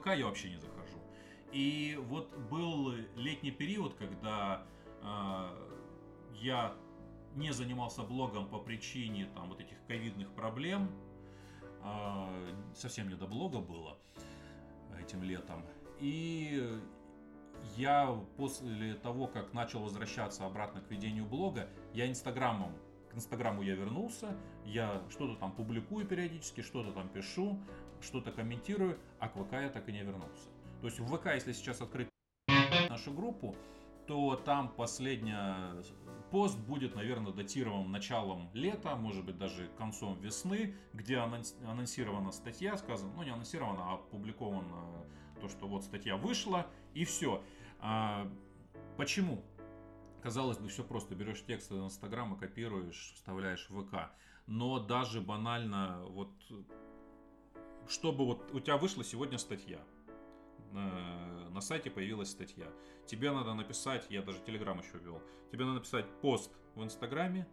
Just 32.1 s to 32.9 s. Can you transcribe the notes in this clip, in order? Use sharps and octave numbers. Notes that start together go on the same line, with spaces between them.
C#3
F3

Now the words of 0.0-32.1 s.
ВК я вообще не захожу. И вот был летний период, когда э, я не занимался блогом по причине там вот этих ковидных проблем. Э, совсем не до блога было этим летом. И я после того, как начал возвращаться обратно к ведению блога, я инстаграмом к Инстаграму я вернулся, я что-то там публикую периодически, что-то там пишу, что-то комментирую, а к ВК я так и не вернулся. То есть в ВК, если сейчас открыть